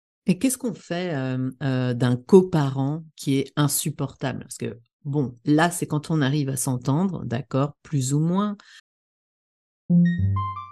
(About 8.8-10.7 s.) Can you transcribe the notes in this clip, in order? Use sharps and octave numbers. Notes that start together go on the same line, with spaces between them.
F3
A#6
G2
C6
D6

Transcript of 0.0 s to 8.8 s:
Et qu'est-ce qu'on fait euh, euh, d'un coparent qui est insupportable? Parce que bon, là, c'est quand on arrive à s'entendre, d'accord, plus ou moins.